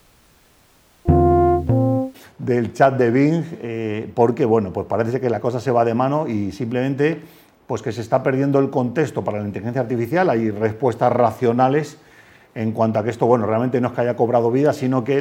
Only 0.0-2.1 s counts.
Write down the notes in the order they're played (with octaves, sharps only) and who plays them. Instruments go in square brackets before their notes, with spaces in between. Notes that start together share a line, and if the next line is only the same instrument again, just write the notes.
[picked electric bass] E2 D3 C4 [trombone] F4
[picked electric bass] A#2 [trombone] C4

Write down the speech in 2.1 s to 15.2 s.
del chat de Bing, eh, porque, bueno, pues parece que la cosa se va de mano y simplemente pues que se está perdiendo el contexto para la inteligencia artificial, hay respuestas racionales en cuanto a que esto, bueno, realmente no es que haya cobrado vida, sino que